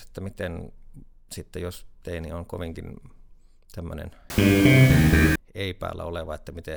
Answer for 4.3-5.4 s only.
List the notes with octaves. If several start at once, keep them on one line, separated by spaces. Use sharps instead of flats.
G2
C3
D#2
D#2